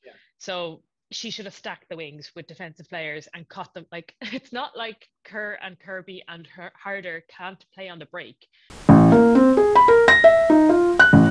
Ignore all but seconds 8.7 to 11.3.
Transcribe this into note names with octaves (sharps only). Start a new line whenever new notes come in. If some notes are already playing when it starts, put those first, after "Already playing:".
A1
A#3
C4
G#4
B5
A#4
A#6
E5
D#4
F4
F#6
A1